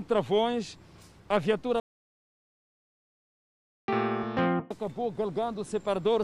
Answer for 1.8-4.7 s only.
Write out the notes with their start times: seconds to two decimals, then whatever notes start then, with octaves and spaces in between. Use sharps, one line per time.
3.88 A#2 A3 G4
4.37 F3 C4